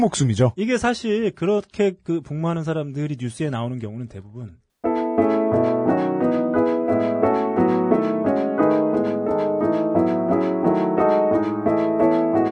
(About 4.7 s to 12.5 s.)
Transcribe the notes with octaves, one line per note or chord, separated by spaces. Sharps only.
B3 E4 A4
A3 C#4 E4 G#4
B2 A3 E4
D#3 F#3 C#4 F#4
E3 B3 D#4
B3 E4 G#4 B4
A2 G#3 B3 E4
A3 C#4 F#4 A4
A2 F#3 B3 F#4
D#3 A3 E4 A4
G#3 C#4 F#4
D#3 A3 D#4 G#4 B4
A2 G#3 B3
D#3 G#3 D#4 A4
E3 A3 D#4
A2 F#3 B3 E4
F#3 C#4 E4 G#4
D#3 F#3 A3 E4
G#3 D#4 F#4 A4 D#5
A2 G#3 D#4
E3 A3 E4 G#4 D#5
E3 B3 E4 A4 C#5
A2 G#3 B3 F#4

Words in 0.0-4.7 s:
목숨이죠. 이게 사실 그렇게 그 복무하는 사람들이 뉴스에 나오는 경우는 대부분